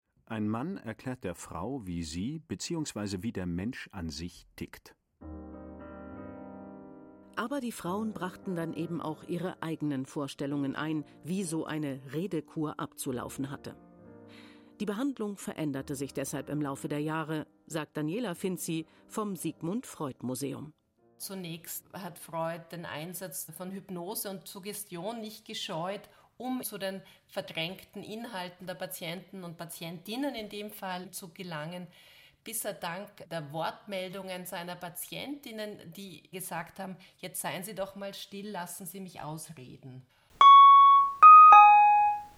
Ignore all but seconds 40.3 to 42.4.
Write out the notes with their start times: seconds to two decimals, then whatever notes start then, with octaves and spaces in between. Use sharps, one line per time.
40.41 C#6
41.23 D#6
41.52 G#5